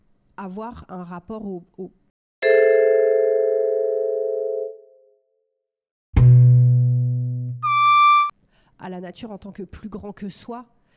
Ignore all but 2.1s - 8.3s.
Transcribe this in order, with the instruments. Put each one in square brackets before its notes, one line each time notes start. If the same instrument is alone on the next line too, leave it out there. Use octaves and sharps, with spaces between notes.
[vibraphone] G#4 A4 C5 E5
[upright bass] B2
[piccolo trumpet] D6